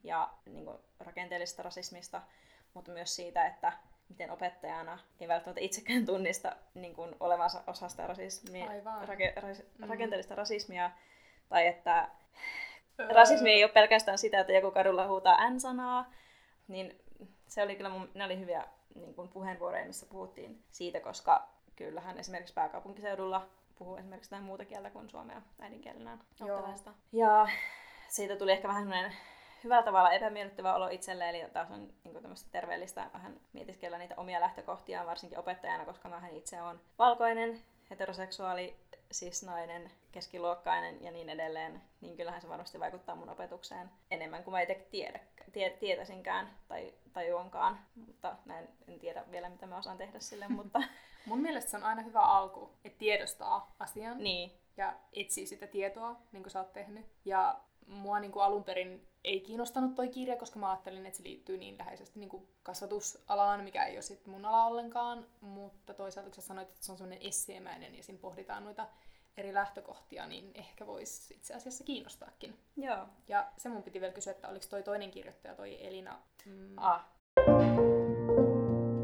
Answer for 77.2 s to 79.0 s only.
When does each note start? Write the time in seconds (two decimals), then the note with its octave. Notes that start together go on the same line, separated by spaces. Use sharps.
77.37 C5
77.47 A#2 D4 D5
77.77 A#2 A#4
78.08 A#2
78.29 A#4
78.37 A#2 C4 C5
78.68 A#2